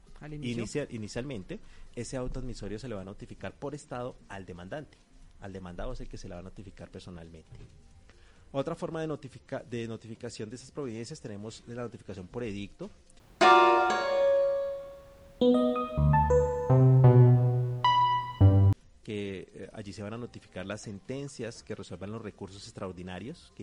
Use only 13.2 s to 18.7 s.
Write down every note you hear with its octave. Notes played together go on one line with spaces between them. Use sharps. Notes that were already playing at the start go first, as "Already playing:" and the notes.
F4 F#4 A#4 D5
C#5
B3
D#5
D#6
D2
A5
B4
C3
B2
B5
G2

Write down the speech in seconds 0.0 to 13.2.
inicialmente, ese auto admisorio se le va a notificar por estado al demandante. Al demandado es el que se le va a notificar personalmente. Otra forma de, de notificación de esas providencias tenemos la notificación por edicto,